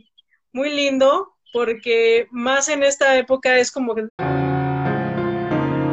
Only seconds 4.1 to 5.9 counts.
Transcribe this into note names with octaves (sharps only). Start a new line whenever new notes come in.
E2 C#3 F3 F#4
A2 F3 G#3
F4
F2 C#3 F3 A#3 D#4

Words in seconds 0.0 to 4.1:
muy lindo porque más en esta época es como